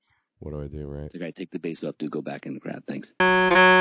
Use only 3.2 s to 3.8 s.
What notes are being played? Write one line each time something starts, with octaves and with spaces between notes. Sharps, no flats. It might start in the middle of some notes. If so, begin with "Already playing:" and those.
Already playing: F#3
F3
F#3